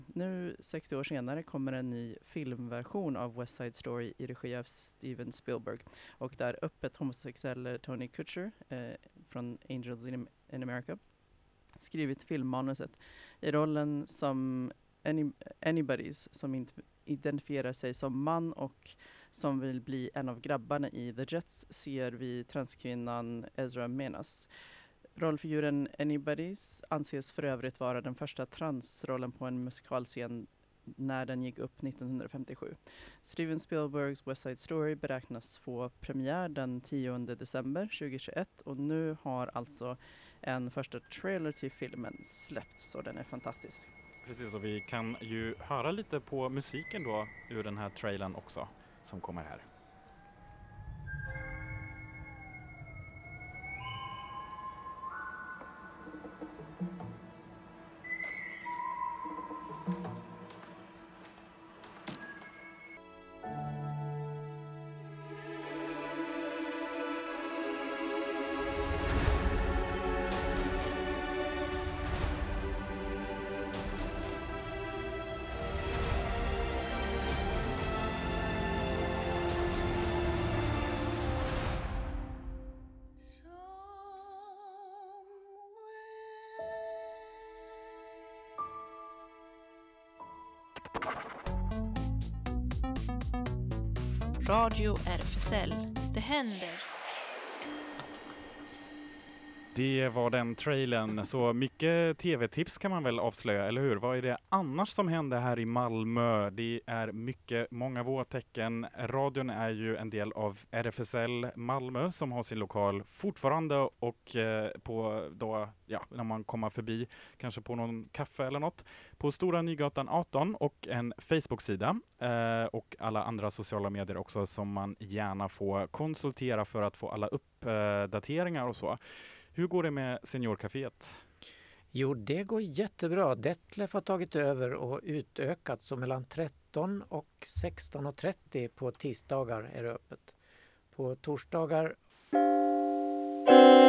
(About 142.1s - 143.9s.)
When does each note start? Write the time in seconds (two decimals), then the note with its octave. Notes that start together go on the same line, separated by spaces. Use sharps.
142.33 D4 G4 C5 F5
143.48 C4 D4 F#4 B4 D5 F#5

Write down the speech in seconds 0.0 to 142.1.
Nu 60 år senare kommer en ny filmversion av West Side Story i regi av Steven Spielberg och där öppet homosexuelle Tony Kutcher eh, från Angels in, in America skrivit filmmanuset i rollen som any, anybody's som inte identifierar sig som man och som vill bli en av grabbarna i The Jets ser vi transkvinnan Ezra Menas. Rollfiguren Anybody's anses för övrigt vara den första transrollen på en musikalscen när den gick upp 1957. Steven Spielbergs West Side Story beräknas få premiär den 10 december 2021 och nu har alltså en första trailer till filmen släppts och den är fantastisk. Precis, och vi kan ju höra lite på musiken då ur den här trailern också som kommer här. Radio RFSL. Det händer. Det var den trailern, så mycket tv-tips kan man väl avslöja, eller hur? Vad är det annars som händer här i Malmö? Det är mycket, många vårtecken. Radion är ju en del av RFSL Malmö som har sin lokal fortfarande och eh, på då, ja, när man kommer förbi, kanske på någon kaffe eller något, på Stora Nygatan 18 och en Facebook-sida eh, och alla andra sociala medier också som man gärna får konsultera för att få alla uppdateringar eh, och så. Hur går det med Seniorcaféet? Jo, det går jättebra. Detlef har tagit över och utökat så mellan 13 och 16.30 på tisdagar är det öppet. På torsdagar